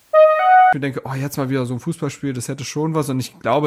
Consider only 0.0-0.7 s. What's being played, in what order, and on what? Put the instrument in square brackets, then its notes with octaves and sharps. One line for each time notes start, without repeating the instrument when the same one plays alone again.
[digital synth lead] D#5
D#5
F#5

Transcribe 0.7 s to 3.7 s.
mir denke, oh, jetzt mal wieder so ein Fußballspiel, das hätte schon was. Und ich glaube,